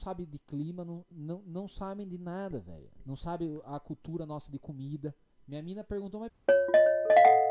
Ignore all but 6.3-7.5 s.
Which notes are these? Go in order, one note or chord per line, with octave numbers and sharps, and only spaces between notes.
F4 C#5
F4
D#5
C#5
A4 D#5
F5
A4 F#5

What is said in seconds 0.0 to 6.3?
sabe de clima, não, não, não sabem de nada, velho. Não sabe a cultura nossa de comida. Minha mina perguntou, mas